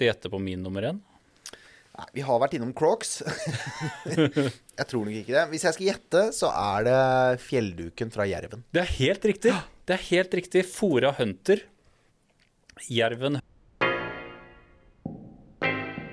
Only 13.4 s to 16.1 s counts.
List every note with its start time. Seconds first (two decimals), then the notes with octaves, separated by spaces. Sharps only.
13.81 A#1 B2 C#4 F4 D#5 F5
15.62 G#1 C4 G4 C5 E5